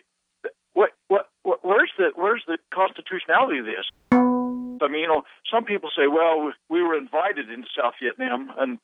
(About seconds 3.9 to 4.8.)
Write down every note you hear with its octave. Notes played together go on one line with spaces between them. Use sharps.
B3